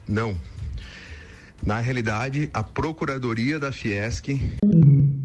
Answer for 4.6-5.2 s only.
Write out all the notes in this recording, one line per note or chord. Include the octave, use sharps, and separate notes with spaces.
G#3
E3
C#3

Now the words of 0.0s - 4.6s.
Não. Na realidade, a Procuradoria da Fiesc